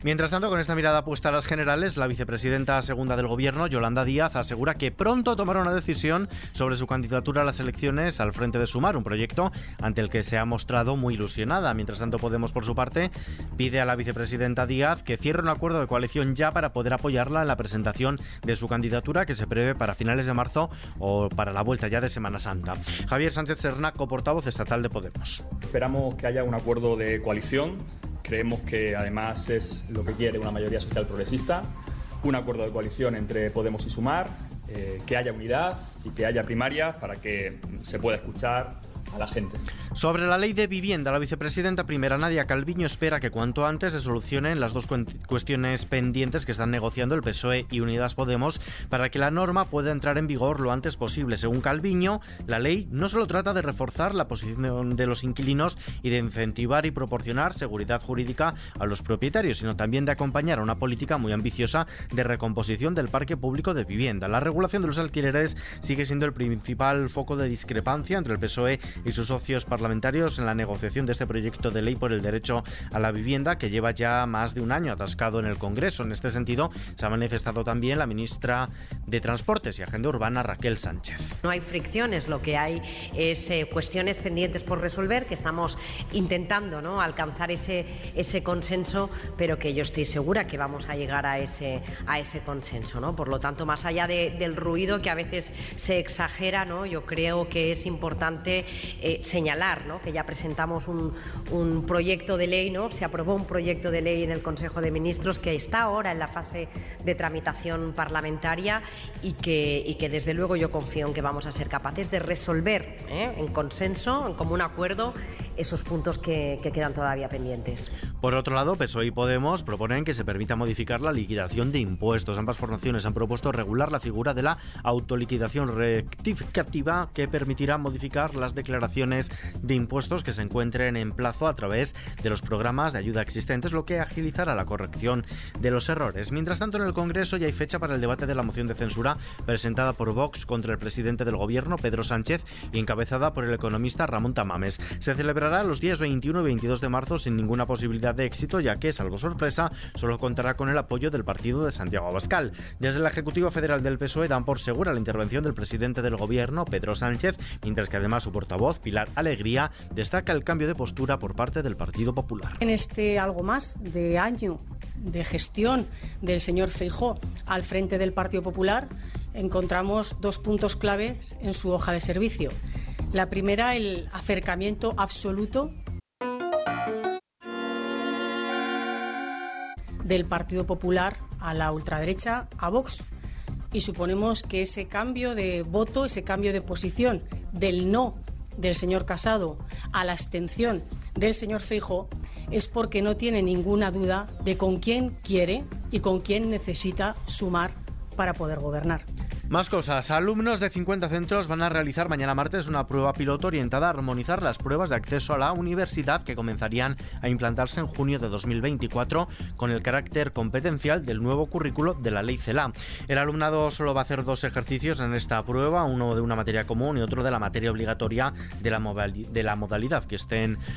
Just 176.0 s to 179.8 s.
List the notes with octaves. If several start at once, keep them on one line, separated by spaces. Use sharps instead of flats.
B3
F4
D#5
A#1
A3
F#4
G2 A#3 C#4 F4
F#5 G5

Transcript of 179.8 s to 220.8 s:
del Partido Popular a la ultraderecha, a Vox, y suponemos que ese cambio de voto, ese cambio de posición del no del señor Casado a la abstención del señor Feijo es porque no tiene ninguna duda de con quién quiere y con quién necesita sumar para poder gobernar. Más cosas. Alumnos de 50 centros van a realizar mañana martes una prueba piloto orientada a armonizar las pruebas de acceso a la universidad que comenzarían a implantarse en junio de 2024 con el carácter competencial del nuevo currículo de la ley CELA. El alumnado solo va a hacer dos ejercicios en esta prueba, uno de una materia común y otro de la materia obligatoria de la, de la modalidad que estén